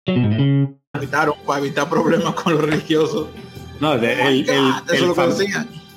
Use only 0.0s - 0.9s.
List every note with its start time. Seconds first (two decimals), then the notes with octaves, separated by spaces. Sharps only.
0.08 F#3
0.16 B2
0.23 G#2
0.31 A2
0.39 C#3